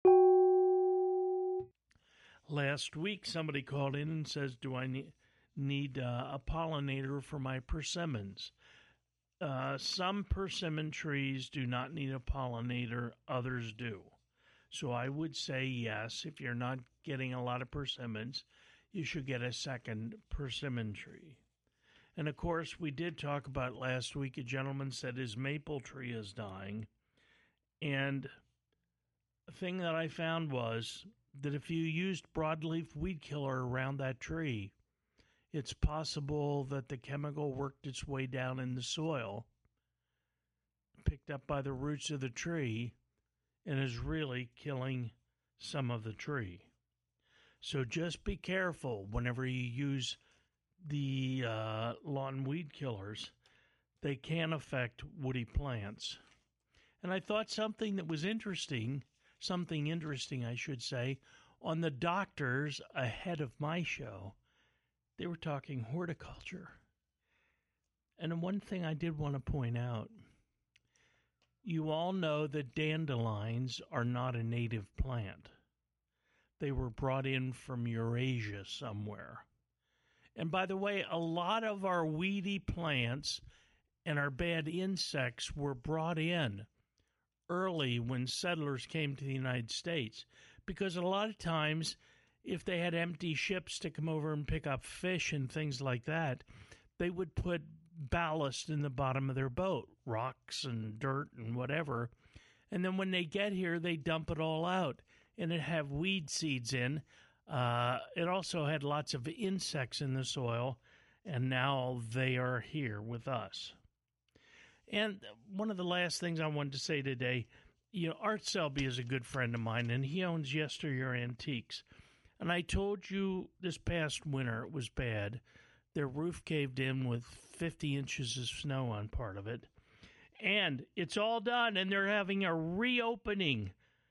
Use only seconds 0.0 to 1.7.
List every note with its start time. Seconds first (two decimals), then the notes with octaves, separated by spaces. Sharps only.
0.05 F#4 G5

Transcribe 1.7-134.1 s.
Last week, somebody called in and says, Do I need, need uh, a pollinator for my persimmons? Uh, some persimmon trees do not need a pollinator, others do. So I would say yes, if you're not getting a lot of persimmons, you should get a second persimmon tree. And of course, we did talk about last week. A gentleman said his maple tree is dying. And the thing that I found was that if you used broadleaf weed killer around that tree, it's possible that the chemical worked its way down in the soil, picked up by the roots of the tree, and is really killing some of the tree. So just be careful whenever you use the uh, lawn weed killers, they can affect woody plants. And I thought something that was interesting, something interesting, I should say, on the doctors ahead of my show, they were talking horticulture. And one thing I did want to point out you all know that dandelions are not a native plant. They were brought in from Eurasia somewhere. And by the way, a lot of our weedy plants and our bad insects were brought in early when settlers came to the United States because a lot of times if they had empty ships to come over and pick up fish and things like that, they would put ballast in the bottom of their boat, rocks and dirt and whatever. And then when they get here, they dump it all out and it have weed seeds in uh, it also had lots of insects in the soil, and now they are here with us. And one of the last things I wanted to say today, you know, Art Selby is a good friend of mine, and he owns Yesteryear Antiques. And I told you this past winter it was bad. Their roof caved in with 50 inches of snow on part of it. And it's all done, and they're having a reopening